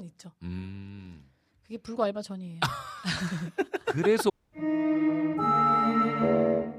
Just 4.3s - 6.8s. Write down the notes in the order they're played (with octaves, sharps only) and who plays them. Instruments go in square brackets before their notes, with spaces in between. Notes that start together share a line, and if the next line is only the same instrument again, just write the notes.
[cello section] E3 D#4
[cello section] D3 A#3 [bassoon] G#4 [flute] E6
[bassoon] E2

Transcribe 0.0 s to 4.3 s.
있죠. 음 그게 불과 얼마 전이에요. 그래서